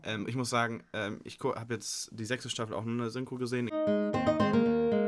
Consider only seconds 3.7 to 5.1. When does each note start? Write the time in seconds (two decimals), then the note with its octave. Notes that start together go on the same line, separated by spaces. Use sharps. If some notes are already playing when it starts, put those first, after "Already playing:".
Already playing: D#4 D#5
3.87 G#3
4.13 D#2 C4 C5
4.26 D#4 D#5
4.40 D#3 G#3 C4 C5
4.53 A#3 A#4
4.66 D#2
4.92 G#3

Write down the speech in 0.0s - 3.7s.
Ähm, ich muss sagen, ähm, ich habe jetzt die sechste Staffel auch nur in der Synchro gesehen.